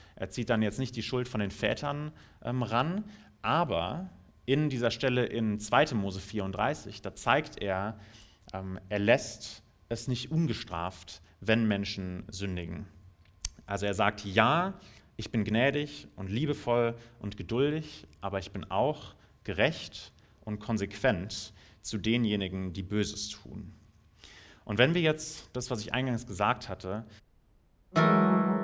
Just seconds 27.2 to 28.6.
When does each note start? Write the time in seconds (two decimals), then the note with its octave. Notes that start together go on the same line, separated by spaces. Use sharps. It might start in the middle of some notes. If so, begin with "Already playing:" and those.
27.96 E3 F#3 G#3 A3 A#4